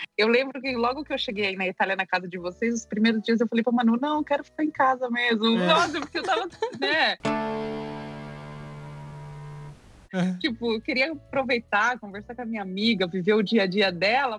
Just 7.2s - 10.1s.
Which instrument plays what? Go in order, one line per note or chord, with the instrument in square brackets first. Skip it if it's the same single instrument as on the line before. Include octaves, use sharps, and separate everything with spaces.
[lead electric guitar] D3 F#4 [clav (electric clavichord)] A3 [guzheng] D4 A4